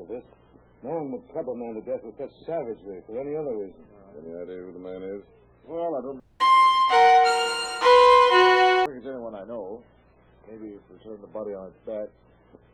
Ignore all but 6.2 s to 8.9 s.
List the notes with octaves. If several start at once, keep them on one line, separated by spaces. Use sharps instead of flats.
C6
A#4 F#5
F6
B4 C6
F#4